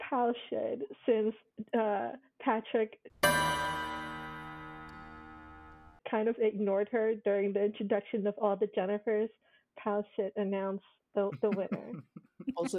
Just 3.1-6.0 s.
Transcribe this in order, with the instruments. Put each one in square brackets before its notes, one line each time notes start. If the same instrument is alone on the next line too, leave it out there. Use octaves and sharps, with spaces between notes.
[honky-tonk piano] D#2 [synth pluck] D5 C7 [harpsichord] B5 [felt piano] G6